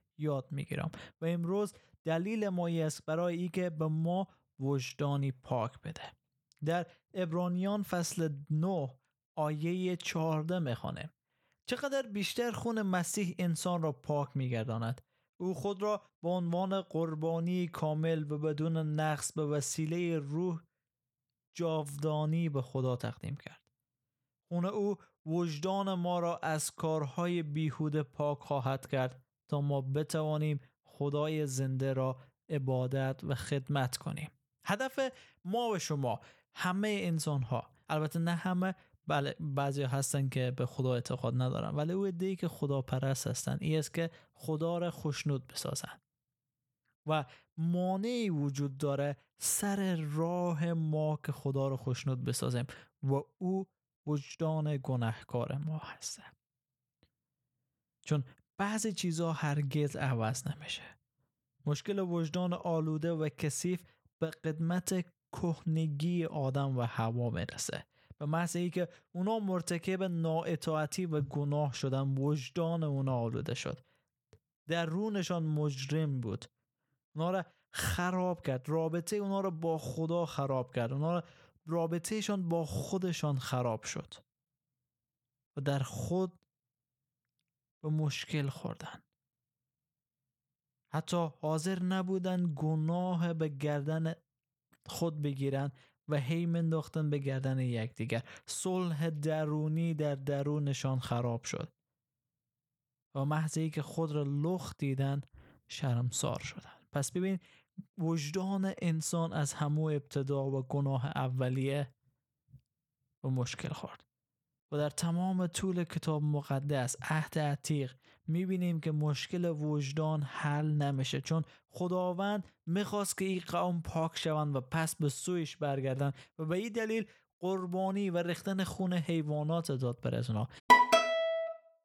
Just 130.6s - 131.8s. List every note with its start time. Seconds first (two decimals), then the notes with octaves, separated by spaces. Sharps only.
130.70 B5
130.92 E5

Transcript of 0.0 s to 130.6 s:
یاد می‌گیرم. و امروز دلیل مایی است برای اینکه به ما وجدانی پاک بده. در ابرانیان فصل 9 آیه 14 می‌خوانیم. چقدر بیشتر خون مسیح انسان را پاک میگرداند. او خود را به عنوان قربانی کامل و بدون نقص به وسیله روح جاودانی به خدا تقدیم کرد. خون او وجدان ما را از کارهای بیهوده پاک خواهد کرد تا ما بتوانیم خدای زنده را عبادت و خدمت کنیم. هدف ما و شما همه انسان ها البته نه همه بله بعضی هستن که به خدا اعتقاد ندارن ولی او ای که خدا پرست هستن. ای است که خدا را خوشنود بسازن. و مانعی وجود داره سر راه ما که خدا رو خوشنود بسازیم و او وجدان گناهکار ما هسته چون بعضی چیزها هرگز عوض نمیشه. مشکل وجدان آلوده و کثیف به قدمت کهنگی آدم و هوا می‌رسه. به محض ای که اونا مرتکب نااطاعتی و گناه شدن وجدان اونا آلوده شد. در رونشان مجرم بود. اونا را خراب کرد. رابطه اونا رو با خدا خراب کرد. اونا را رابطهشان با خودشان خراب شد. و در خود به مشکل خوردن. حتی حاضر نبودن گناه به گردن خود بگیرن و هی منداختن به گردن یکدیگر. صلح درونی در درونشان خراب شد. و محض که خود را لخت دیدن شرمسار شدن. پس ببین وجدان انسان از همو ابتدا و گناه اولیه به مشکل خورد. و در تمام طول کتاب مقدس عهد عتیق می‌بینیم که مشکل وجدان حل نمیشه. چون خداوند می‌خواست که این قوم پاک شوند و پس به سویش برگردن و به این دلیل قربانی و ریختن خون حیوانات داد بر از